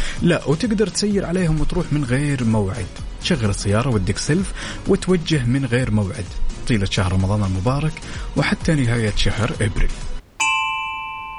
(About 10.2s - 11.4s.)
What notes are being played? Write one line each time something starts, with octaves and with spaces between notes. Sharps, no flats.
A5 C6 D7 E7 F#7